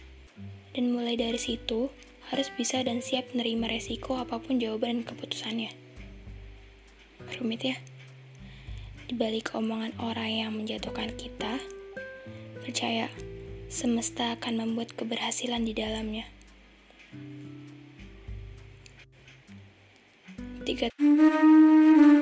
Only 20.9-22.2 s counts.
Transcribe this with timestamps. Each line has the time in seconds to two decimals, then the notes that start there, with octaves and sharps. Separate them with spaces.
21.00 D4
21.17 D#4
21.32 D#4
21.95 D4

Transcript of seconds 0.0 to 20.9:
dan mulai dari situ, harus bisa dan siap menerima resiko apa pun jawaban dan keputusannya. Rumit ya? Di balik omongan orang yang menjatuhkan kita, percaya semesta akan membuat keberhasilan di dalamnya. Tiga